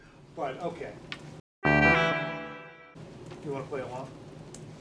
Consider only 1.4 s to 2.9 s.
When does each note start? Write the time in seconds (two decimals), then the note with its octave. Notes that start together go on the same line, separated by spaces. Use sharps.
1.65 D2 G4
1.81 E3 G4
1.95 E4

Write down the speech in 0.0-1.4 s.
But, okay,